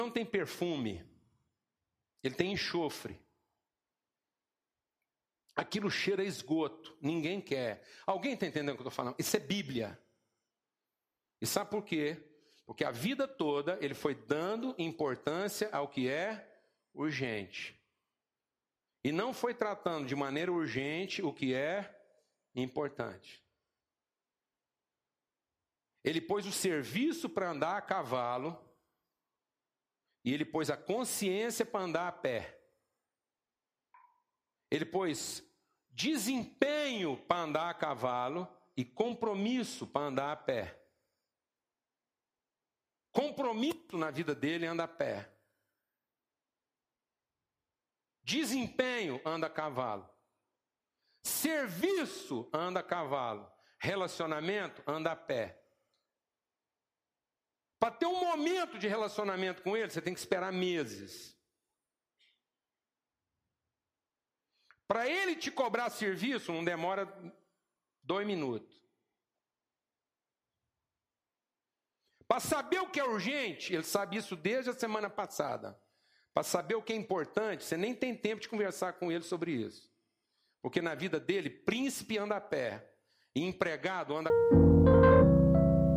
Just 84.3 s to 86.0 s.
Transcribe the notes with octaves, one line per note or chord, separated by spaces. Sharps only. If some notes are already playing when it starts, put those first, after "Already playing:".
Already playing: A#4
G1 F2 E3 A#3 C#4
C5
A#4
C5
C#5
C#2 C#3 E3 G3 C4
E5